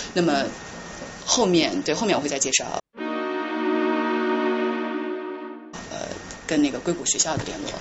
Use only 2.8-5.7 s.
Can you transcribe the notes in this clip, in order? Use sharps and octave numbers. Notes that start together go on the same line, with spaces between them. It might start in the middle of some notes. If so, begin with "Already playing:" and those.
A#3 D4 D#4 F#4